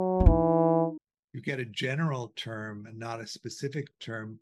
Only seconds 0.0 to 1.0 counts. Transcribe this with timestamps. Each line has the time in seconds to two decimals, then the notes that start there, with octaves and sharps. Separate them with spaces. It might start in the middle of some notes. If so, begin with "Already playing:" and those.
Already playing: F#3
0.20 E4
0.26 E3 D#4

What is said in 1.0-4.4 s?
you get a general term and not a specific term.